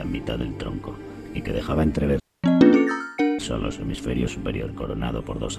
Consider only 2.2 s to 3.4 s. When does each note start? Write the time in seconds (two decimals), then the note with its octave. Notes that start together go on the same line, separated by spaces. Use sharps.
2.44 F3 C4 D#5
2.61 A#3 C#4 D4 F4 G#4 B4
2.73 C#4 A4 D6 C#7
2.87 A#5 D#6 E6 G6 A6 A#6
3.00 F6
3.18 D4 A#4 F#5 C#7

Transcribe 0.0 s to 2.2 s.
en mitad del tronco y que dejaba entrever